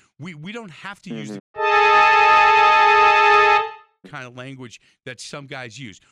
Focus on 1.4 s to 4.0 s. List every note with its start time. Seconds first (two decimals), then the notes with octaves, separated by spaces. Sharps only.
1.57 G#4 A4 D#5 A5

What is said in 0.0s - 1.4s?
We we don't have to use mm-hmm.